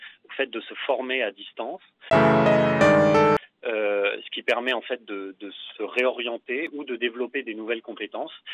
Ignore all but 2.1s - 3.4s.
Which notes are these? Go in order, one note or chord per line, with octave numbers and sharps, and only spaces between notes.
F#2 C#3 E3 A3 E5
D#5
G2 D#3 G#3 D5
A4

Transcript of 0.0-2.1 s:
au fait de se former à distance,